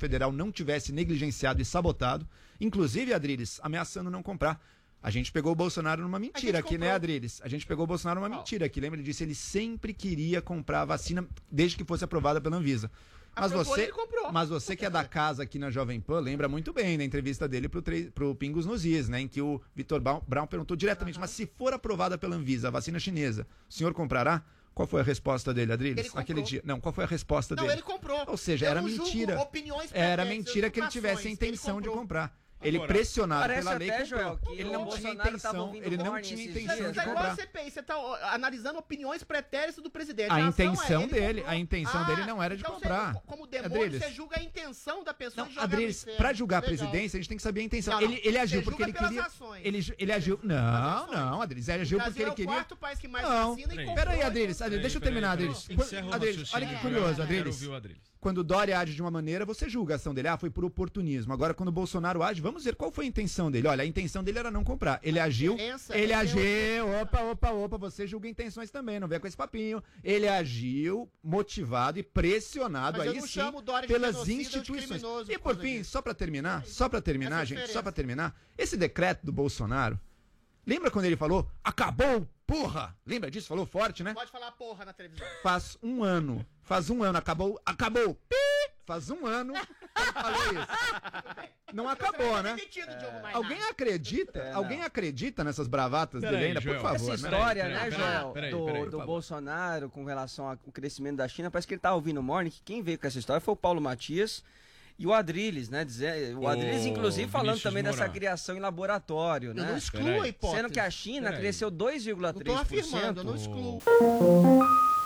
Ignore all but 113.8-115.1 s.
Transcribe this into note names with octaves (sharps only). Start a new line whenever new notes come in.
A#4
A#3
F3
C4
D#6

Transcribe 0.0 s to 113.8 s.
federal não tivesse negligenciado e sabotado, inclusive, Adriles, ameaçando não comprar. A gente pegou o Bolsonaro numa mentira aqui, né, Adriles? A gente pegou o Bolsonaro numa mentira aqui. Lembra? Ele disse que ele sempre queria comprar a vacina desde que fosse aprovada pela Anvisa. Mas Aprovou você, comprou. mas você que é da casa aqui na Jovem Pan, lembra muito bem da entrevista dele pro, pro Pingos nos Is, né? Em que o Vitor Brown, Brown perguntou diretamente, mas se for aprovada pela Anvisa a vacina chinesa, o senhor comprará? Qual foi a resposta dele, Adriles, Ele comprou. naquele dia? Não, qual foi a resposta Não, dele? ele comprou. Ou seja, Eu era não mentira. opiniões Era mentira que ele tivesse a intenção de comprar. Ele Agora, pressionado pela lei até, comprou. Joel, que ele não tinha intenção, ele não tinha intenção de igual a comprar. CPI, você tá analisando opiniões pretéritas do presidente. A ação intenção é, ele dele, comprou. a intenção dele não era de então comprar. Você, como demônio, Adriles. você julga a intenção da pessoa Não, de jogar Adriles, pra julgar a presidência, a gente tem que saber a intenção. Não, não. Ele, ele agiu Você porque julga ele pelas queria. ações. Ele, ele agiu. Não, não, Adriles. Ele agiu porque ele é o queria. quarto país que mais Não. vacina e. Peraí, Adriles. Deixa eu terminar, Adriles. Adriles, olha que curioso, Adriles. Quando o Dória age de uma maneira, você julga a ação dele. Ah, foi por oportunismo. Agora, quando o Bolsonaro age, vamos ver qual foi a intenção dele. Olha, a intenção dele era não comprar. Ele agiu. diferença Ele é agiu. ter Opa, opa, opa. Você julga intenções também. Não vem com esse papinho. Ele agiu motivado e pressionado Mas eu aí sim pelas instituições. E por fim, disso. só pra terminar, só pra terminar, Essa gente, diferença. só pra terminar, esse decreto do Bolsonaro. Lembra quando ele falou? Acabou, porra! Lembra disso? Falou forte, né? Pode falar porra na televisão. Faz um ano. Faz um ano. Acabou. Acabou. Pi! Faz um ano que ele falou isso. Não acabou, né? Maynard. Alguém acredita? Alguém acredita nessas bravatas Peraí, dele ainda, por Joel. favor? Essa né? história, Peraí, né, peraí, Joel, peraí, do, peraí, do por. Bolsonaro com relação ao crescimento da China, parece que ele tá ouvindo o Morning, que quem veio com essa história foi o Paulo Matias e o Adriles, né? Dizer, o Ô, Adriles, inclusive, falando também dessa Moura. criação em laboratório, Eu né? não excluo Peraí. a hipótese. Sendo que a China cresceu Não tô afirmando, 2,3% eu não excluo.